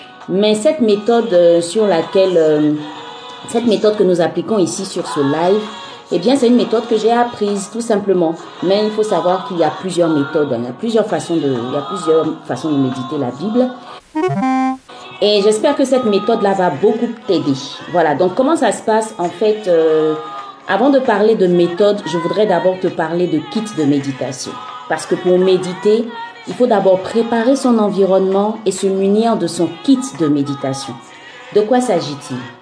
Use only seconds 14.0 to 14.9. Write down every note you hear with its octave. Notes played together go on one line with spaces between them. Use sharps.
D#4
F#4
C#3
G3
C4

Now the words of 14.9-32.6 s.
Et j'espère que cette méthode-là va beaucoup t'aider. Voilà, donc comment ça se passe? En fait, euh, avant de parler de méthode, je voudrais d'abord te parler de kit de méditation. Parce que pour méditer, il faut d'abord préparer son environnement et se munir de son kit de méditation. De quoi s'agit-il?